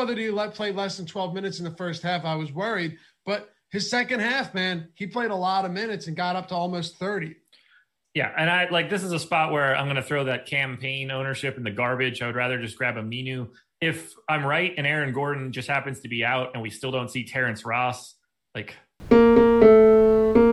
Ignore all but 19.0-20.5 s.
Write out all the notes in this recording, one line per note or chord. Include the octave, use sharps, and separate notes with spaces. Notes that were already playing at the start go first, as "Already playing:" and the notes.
A#3
A#3
A3
A#3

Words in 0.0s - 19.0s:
that he let, play less than 12 minutes in the first half, I was worried. But his second half, man, he played a lot of minutes and got up to almost 30. Yeah, and I like this is a spot where I'm going to throw that Cam Payne ownership in the garbage. I would rather just grab Aminu if I'm right and Aaron Gordon just happens to be out and we still don't see Terrence Ross, like